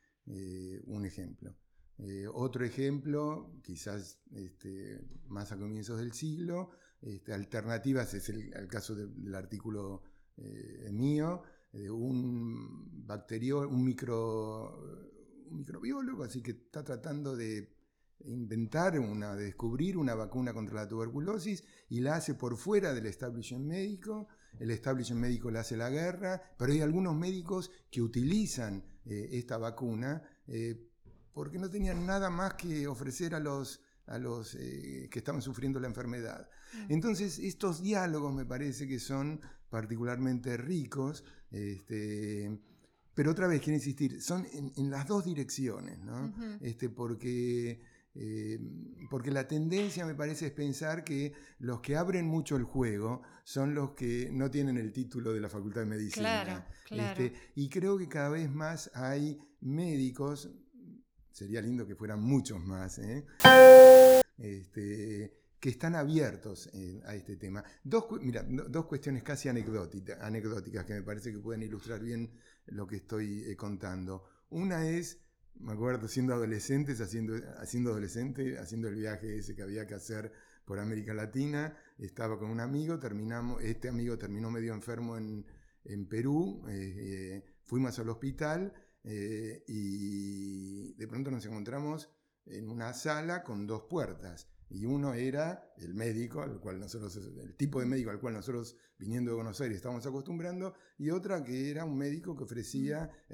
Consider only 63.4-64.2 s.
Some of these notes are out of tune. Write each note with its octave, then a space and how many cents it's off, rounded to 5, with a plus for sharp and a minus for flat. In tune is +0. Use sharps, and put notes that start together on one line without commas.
C4 -20 G5 +0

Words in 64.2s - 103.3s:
este, que están abiertos eh, a este tema. Dos, mira, dos cuestiones casi anecdóticas que me parece que pueden ilustrar bien lo que estoy contando. Una es, me acuerdo siendo adolescentes, haciendo, haciendo adolescente, haciendo el viaje ese que había que hacer por América Latina, estaba con un amigo, terminamos, este amigo terminó medio enfermo en, Perú, eh, fuimos al hospital y de pronto nos encontramos en una sala con dos puertas y uno era el médico, al cual nosotros, el tipo de médico al cual nosotros viniendo de Buenos Aires estábamos acostumbrando, y otra que era un médico que ofrecía mm.